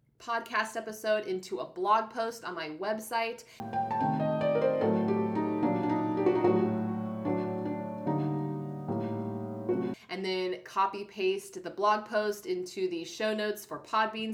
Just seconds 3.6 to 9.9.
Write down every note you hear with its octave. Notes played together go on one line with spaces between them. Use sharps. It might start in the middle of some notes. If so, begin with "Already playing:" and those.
Already playing: A2 G3 A#3 G5
G5
A5
C3 D#3 A3 G5
D#5
D5
A#4
C5
A2 F#3 A3 A4
G4
D#4
A#2 F#3 A#3 D4
D4
D#4
G4
F#4
D#4
A2 F#3 A3 F#4
A2 F#3 A3 D4
D4
D3 G3 A#3 D#4
A2 G3 A#3
C3 F#3 A3 F#4